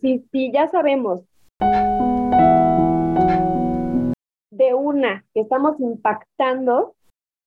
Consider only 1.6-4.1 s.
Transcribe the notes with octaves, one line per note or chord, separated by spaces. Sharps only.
G#3 F#5
B3
F#5
E3 E5
E3
F#3 F#5
B3
B2